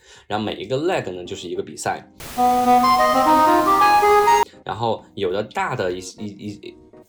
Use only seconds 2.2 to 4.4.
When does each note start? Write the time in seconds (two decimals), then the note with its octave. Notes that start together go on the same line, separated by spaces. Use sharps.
2.37 B3
2.65 B3
2.84 C6
2.99 D#5
3.14 C4
3.26 D#4
3.47 F4
3.66 G4
3.81 G#5
4.02 G#4
4.27 A#5